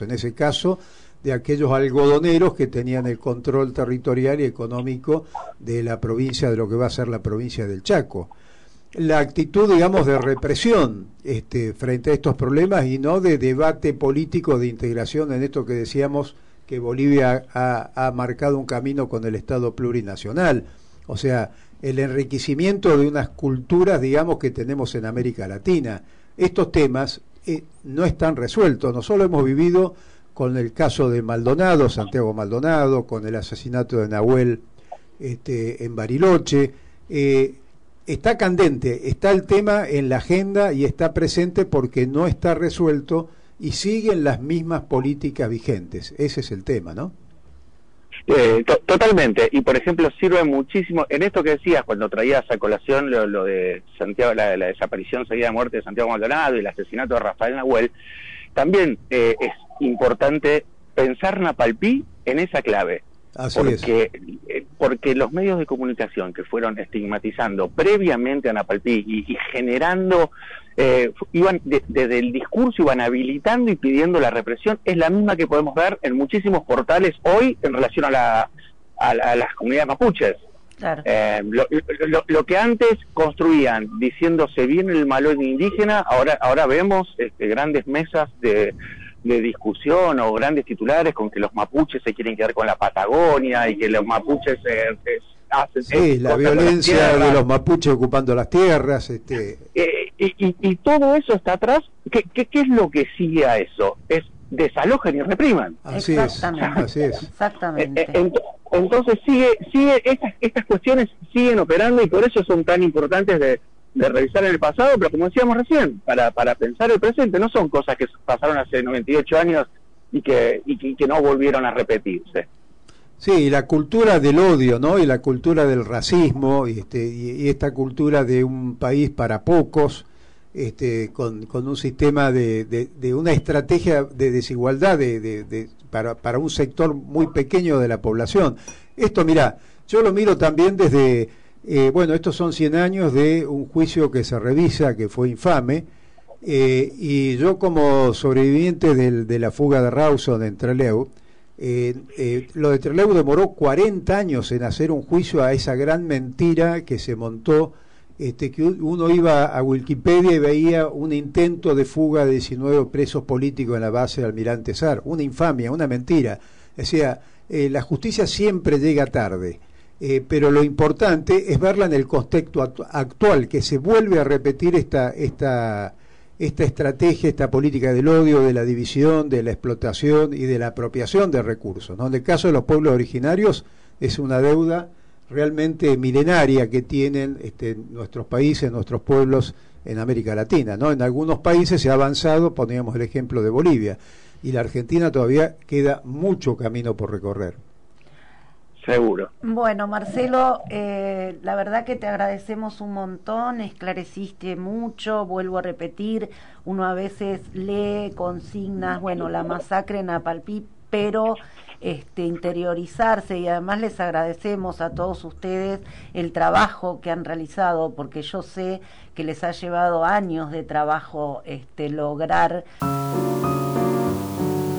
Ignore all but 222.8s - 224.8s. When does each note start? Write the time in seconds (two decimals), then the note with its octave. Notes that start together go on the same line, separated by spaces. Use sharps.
222.82 C#3 E6
223.12 F#3 A#3 D4 F4
223.44 C#3 D#6
223.75 F#3 A#3 D4 F4
224.07 G2
224.38 D3 F#3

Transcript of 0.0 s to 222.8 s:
En ese caso, de aquellos algodoneros que tenían el control territorial y económico de la provincia, de lo que va a ser la provincia del Chaco. La actitud, digamos, de represión este, frente a estos problemas y no de debate político de integración en esto que decíamos que Bolivia ha, marcado un camino con el Estado plurinacional. O sea, el enriquecimiento de unas culturas, digamos, que tenemos en América Latina. Estos temas eh, no están resueltos. Nosotros hemos vivido con el caso de Maldonado, Santiago Maldonado, con el asesinato de Nahuel este, en Bariloche. Eh, está candente, está el tema en la agenda y está presente porque no está resuelto y siguen las mismas políticas vigentes. Ese es el tema, ¿no? Eh, totalmente. Y por ejemplo, sirve muchísimo en esto que decías cuando traías a colación lo, de Santiago, la, la, desaparición seguida de muerte de Santiago Maldonado y el asesinato de Rafael Nahuel. También eh, es importante pensar Napalpí en esa clave. porque, eh, porque los medios de comunicación que fueron estigmatizando previamente a Napalpí y, generando, eh, iban desde el discurso iban habilitando y pidiendo la represión, es la misma que podemos ver en muchísimos portales hoy en relación a, la, a, las comunidades mapuches. Eh, lo, que antes construían diciéndose bien el malo indígena, ahora, ahora vemos este, grandes mesas de, de discusión o grandes titulares con que los mapuches se quieren quedar con la Patagonia y que los mapuches hacen... Sí, la violencia de los mapuches ocupando las tierras. Este... Eh, y, y, todo eso está atrás. ¿Qué, qué, qué es lo que sigue a eso? Es desalojen y repriman. Así Exactamente. Es, así es. Exactamente. Eh, entonces sigue, sigue estas, estas cuestiones siguen operando y por eso son tan importantes de, de revisar en el pasado, pero como decíamos recién, para, para pensar el presente, no son cosas que pasaron hace 98 años y que, y que, no volvieron a repetirse. Sí, la cultura del odio, ¿no? Y la cultura del racismo, y, este, y, esta cultura de un país para pocos, este, con, con un sistema de, de, una estrategia de desigualdad de, de, para, para un sector muy pequeño de la población. Esto, mira, yo lo miro también desde eh, bueno, estos son 100 años de un juicio que se revisa, que fue infame, eh, y yo como sobreviviente de la fuga de Rawson en Trelew, eh, lo de Trelew demoró 40 años en hacer un juicio a esa gran mentira que se montó, este, que uno iba a Wikipedia y veía un intento de fuga de 19 presos políticos en la base de Almirante Sar, una infamia, una mentira. Sea, la justicia siempre llega tarde Eh, pero lo importante es verla en el contexto actual, que se vuelve a repetir esta, esta, esta estrategia, esta política del odio, de la división, de la explotación y de la apropiación de recursos. En el caso de los pueblos originarios es una deuda realmente milenaria que tienen este, nuestros países, nuestros pueblos en América Latina. ¿no? En algunos países se ha avanzado, poníamos el ejemplo de Bolivia, y la Argentina todavía queda mucho camino por recorrer. Seguro. Bueno, Marcelo, eh, la verdad que te agradecemos un montón, esclareciste mucho, vuelvo a repetir, uno a veces lee consignas, bueno, la masacre en Apalpí, pero este, interiorizarse y además les agradecemos a todos ustedes el trabajo que han realizado porque yo sé que les ha llevado años de trabajo este, lograr